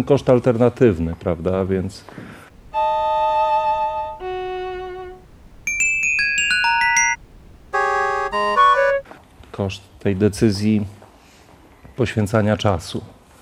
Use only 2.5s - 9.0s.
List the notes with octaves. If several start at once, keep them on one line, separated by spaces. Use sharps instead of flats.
D#5 A5
F#4
D7
E7
D#7
G#6
F7
F#6
A#5
B6
C7
G4 G#4 C#5
G#3 A#5
B4 D5 C#6
C#5